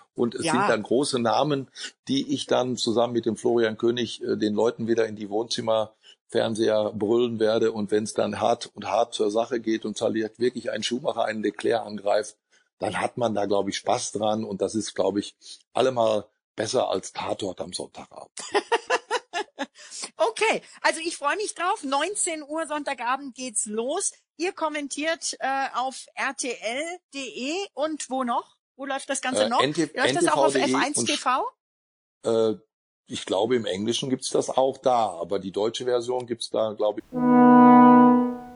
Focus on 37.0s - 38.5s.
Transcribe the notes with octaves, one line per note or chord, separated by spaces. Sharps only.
D#3 B3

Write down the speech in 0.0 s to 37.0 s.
Und es ja. sind dann große Namen, die ich dann zusammen mit dem Florian König äh, den Leuten wieder in die Wohnzimmer Fernseher brüllen werde und wenn es dann hart und hart zur Sache geht und zerlegt wirklich ein Schuhmacher einen Leclerc angreift, dann hat man da, glaube ich, Spaß dran und das ist, glaube ich, allemal besser als Tatort am Sonntagabend. okay, also ich freue mich drauf. 19 Uhr Sonntagabend geht's los. Ihr kommentiert äh, auf rtl.de und wo noch? Wo läuft das Ganze äh, noch? NT läuft das auch auf F1 TV? Äh, ich glaube, im Englischen gibt's das auch da, aber die deutsche Version gibt's da, glaube